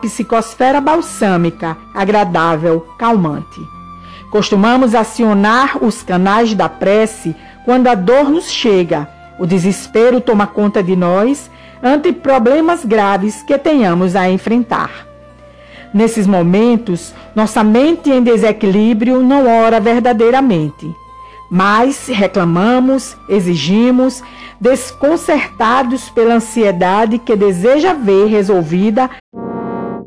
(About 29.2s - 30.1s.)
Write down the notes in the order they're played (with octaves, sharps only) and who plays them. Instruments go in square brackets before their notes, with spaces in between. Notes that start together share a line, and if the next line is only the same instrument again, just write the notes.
[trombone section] C2 G2 C#3 F#3 A#3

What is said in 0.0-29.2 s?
psicosfera balsâmica, agradável, calmante. Costumamos acionar os canais da prece quando a dor nos chega, o desespero toma conta de nós ante problemas graves que tenhamos a enfrentar. Nesses momentos, nossa mente em desequilíbrio não ora verdadeiramente mas reclamamos, exigimos, desconcertados pela ansiedade que deseja ver resolvida